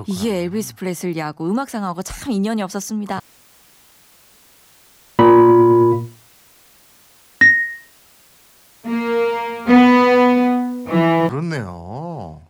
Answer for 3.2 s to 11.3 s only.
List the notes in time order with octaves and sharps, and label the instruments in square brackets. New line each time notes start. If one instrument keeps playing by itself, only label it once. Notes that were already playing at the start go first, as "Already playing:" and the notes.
[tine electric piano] A#2 B5
[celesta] A#6
[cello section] A#3
B3
E3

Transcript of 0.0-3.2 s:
이게 엘비스 프레슬리하고 음악상하고 참 인연이 없었습니다.